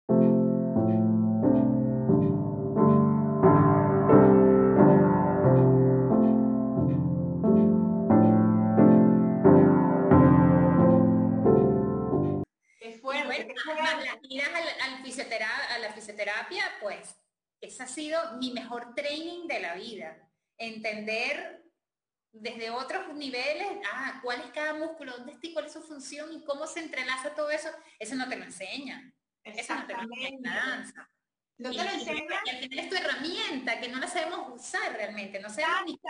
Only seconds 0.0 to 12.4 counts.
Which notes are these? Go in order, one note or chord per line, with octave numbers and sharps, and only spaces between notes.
C3 F3 A3
A2 F3 A3
C2 C3 A3 D4
A1 G2 D3
G2 D3 A3
A1 G2 D3 G3
C2 C3 G3 D4 A4
G1 G2 F3 D4
C2 C3 F3
C3 A3 C4 F4
F1 F2 D3
G2 F3 A3
A2 F3 D4
C3 F3 A3 D4
G1 G2 F3 C4
F1 F2 D3
A2 F3 C4
D2 C3 G3 F4 A4
G1 G2 G3 F4